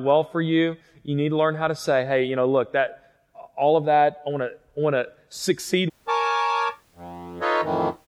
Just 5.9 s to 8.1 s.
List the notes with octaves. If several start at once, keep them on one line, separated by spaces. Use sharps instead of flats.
A#4 C#5 G#5 A5 D6
F2
D#4 F4 A4 B4 C#5 D#5
F2 A2 D#3 E3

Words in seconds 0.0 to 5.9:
well for you, you need to learn how to say, hey, you know, look, that, all of that, I want to, I want to succeed